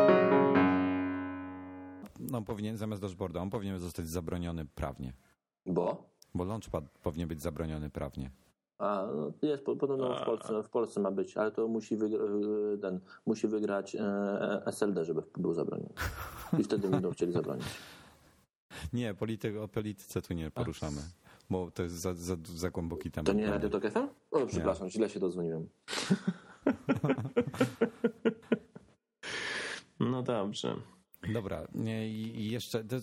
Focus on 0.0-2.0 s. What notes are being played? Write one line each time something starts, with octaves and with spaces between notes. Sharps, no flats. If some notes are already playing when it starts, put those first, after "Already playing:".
Already playing: C#3 D#5 D#6
F#3
C#3
F#2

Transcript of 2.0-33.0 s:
po- no powinien, zamiast dashboarda, on powinien zostać zabroniony prawnie. Bo? Bo Launchpad powinien być zabroniony prawnie. A, no, jest, po- podobno w Polsce, w Polsce ma być, ale to musi, wygra- ten, musi wygrać e, SLD, żeby był zabroniony. I wtedy będą chcieli zabronić. Nie, polityk, o polityce tu nie poruszamy, bo to jest za, za, za głęboki temat. To nie Radio Tok FM? O, przepraszam, źle się dozwoniłem. No dobrze. Dobra, nie, i jeszcze,